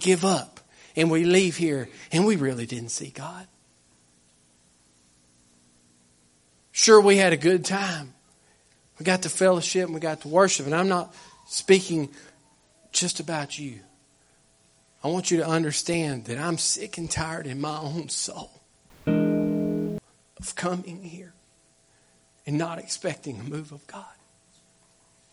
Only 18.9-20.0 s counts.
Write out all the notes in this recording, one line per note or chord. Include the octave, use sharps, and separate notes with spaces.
E3 G#3 D4 A#4 D#5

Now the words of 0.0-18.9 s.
give up and we leave here and we really didn't see God. Sure, we had a good time. We got to fellowship and we got to worship. And I'm not speaking just about you. I want you to understand that I'm sick and tired in my own soul